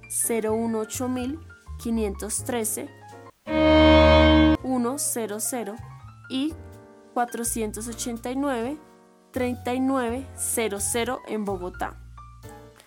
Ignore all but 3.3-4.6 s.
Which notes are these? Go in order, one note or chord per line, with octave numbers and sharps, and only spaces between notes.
D#2 D#4 C#5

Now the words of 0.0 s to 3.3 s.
018000 513